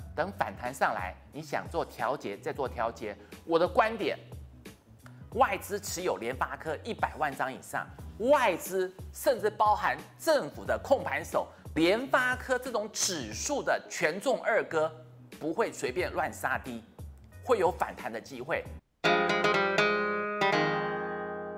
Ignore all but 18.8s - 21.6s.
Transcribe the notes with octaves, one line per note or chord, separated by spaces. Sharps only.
G2 F3 G#3
G#3
G#3
G3
G#3
G3
F2 D#3 G#3